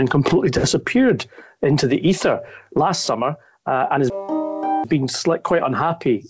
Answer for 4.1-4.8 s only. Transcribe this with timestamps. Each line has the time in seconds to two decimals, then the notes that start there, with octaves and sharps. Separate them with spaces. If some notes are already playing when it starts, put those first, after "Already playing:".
Already playing: G3
4.29 D#4
4.63 G5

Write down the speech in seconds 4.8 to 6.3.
been quite unhappy